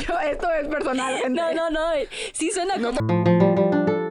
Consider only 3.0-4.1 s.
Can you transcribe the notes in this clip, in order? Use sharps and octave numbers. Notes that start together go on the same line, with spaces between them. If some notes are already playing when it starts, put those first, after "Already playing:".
Already playing: A2
F3
F3
G3
G3
D4
A4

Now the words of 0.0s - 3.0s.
Yo, esto es personal, gente. No, no, no. Sí suena No como...